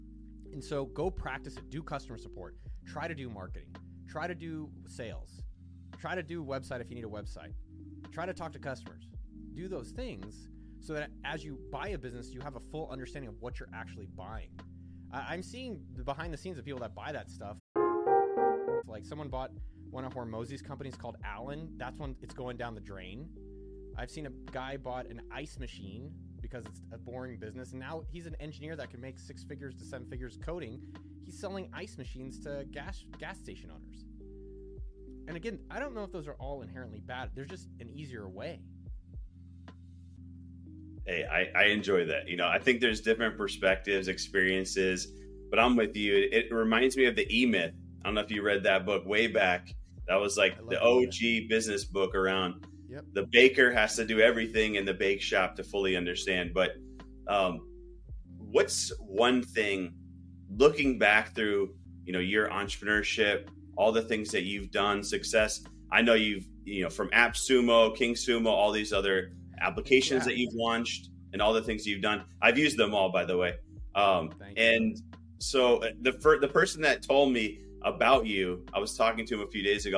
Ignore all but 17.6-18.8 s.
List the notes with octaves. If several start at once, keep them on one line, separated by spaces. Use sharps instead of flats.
F4 G#4
G4 A#4
G4 A#4
A#4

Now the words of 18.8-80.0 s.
Like someone bought one of Hormozi's companies called Allen. That's when it's going down the drain. I've seen a guy bought an ice machine because it's a boring business, and now he's an engineer that can make six figures to seven figures coding. He's selling ice machines to gas gas station owners. And again, I don't know if those are all inherently bad. There's just an easier way. Hey, I, I enjoy that. You know, I think there's different perspectives, experiences, but I'm with you. It, it reminds me of the E Myth. I don't know if you read that book way back. That was like the OG business book around. Yep. The baker has to do everything in the bake shop to fully understand. But um, what's one thing looking back through, you know, your entrepreneurship, all the things that you've done, success. I know you've, you know, from AppSumo, King Sumo, all these other applications that you've launched and all the things you've done. I've used them all, by the way. Um, and so uh, the fir- the person that told me about you, I was talking to him a few days ago.